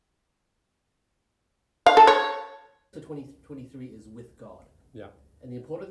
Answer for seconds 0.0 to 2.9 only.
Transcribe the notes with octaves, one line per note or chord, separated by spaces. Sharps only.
F5
A4
C#5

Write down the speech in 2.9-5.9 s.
for 2023 is with God. Yeah. And the important